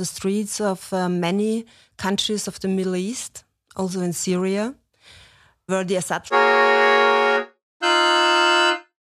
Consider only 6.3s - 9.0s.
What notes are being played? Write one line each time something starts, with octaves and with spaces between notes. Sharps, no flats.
A#3 F#4 G#4 A#4 C#5
D#4 F4 F5 E6 F#6 G6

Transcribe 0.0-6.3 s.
streets of uh, many countries of the middle east also in syria where the assad